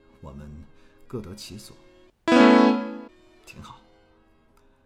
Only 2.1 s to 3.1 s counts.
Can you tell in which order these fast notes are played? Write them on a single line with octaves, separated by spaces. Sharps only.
E4 B3 C#4 A3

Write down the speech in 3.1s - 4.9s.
挺好。